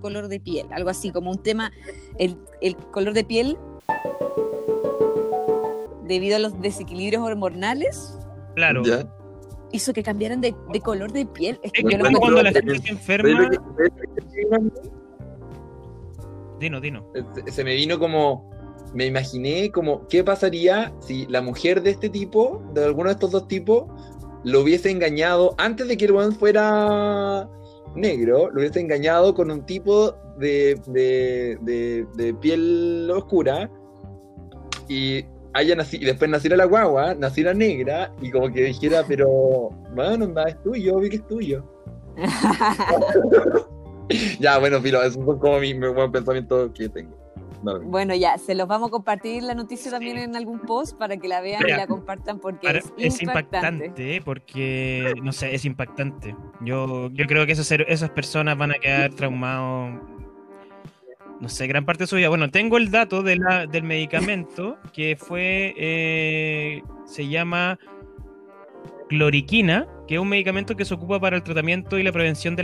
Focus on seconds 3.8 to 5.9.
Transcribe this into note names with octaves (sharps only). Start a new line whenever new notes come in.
A5
C#5
C#5
A4
C#5
A4
C#5
A4
A4
F#5
A4
A5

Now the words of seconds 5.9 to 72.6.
debido a los desequilibrios hormonales Claro. Ya. hizo que cambiaran de, de color de piel. Es que Es cuando, la gente se ¿Ves enferma. Dino, dino. Se- Se me vino como. Me imaginé como. ¿Qué pasaría si la mujer de este tipo, de alguno de estos dos tipos, lo hubiese engañado antes de que el weón fuera negro? Lo hubiese engañado con un tipo de, de, de, de piel oscura. Y haya nacido, y después naciera la guagua, naciera negra, y como que dijera, pero, bueno, anda, es tuyo, vi que es tuyo. Ya, bueno, filo, esos son como mis mis buenos pensamientos que tengo. No, no. Bueno, ya, se los vamos a compartir la noticia también en algún post para que la vean y la compartan porque Para- es, es impactante. impactante porque, no sé, es impactante. Yo, yo creo que esos, esas personas van a quedar traumados, no sé, gran parte de su vida. Bueno, tengo el dato de la, del medicamento que fue, eh, se llama cloriquina, que es un medicamento que se ocupa para el tratamiento y la prevención de